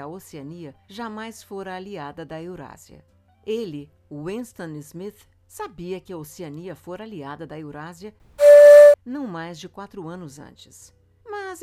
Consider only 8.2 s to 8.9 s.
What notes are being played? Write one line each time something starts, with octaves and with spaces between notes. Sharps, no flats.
D5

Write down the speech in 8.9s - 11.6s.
não mais de quatro anos antes. Mas